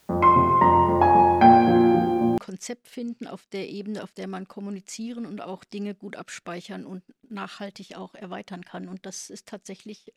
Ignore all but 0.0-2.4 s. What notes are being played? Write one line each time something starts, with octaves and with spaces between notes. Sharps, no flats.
F2
C6
C3
F2 A#5
F2
G#5
F2
A#2 G5
F3
F3
A#2